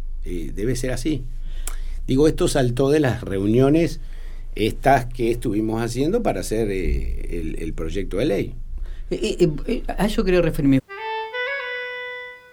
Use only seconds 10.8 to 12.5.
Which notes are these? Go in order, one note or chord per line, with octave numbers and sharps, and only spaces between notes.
G4
A4
B4
C#5
B4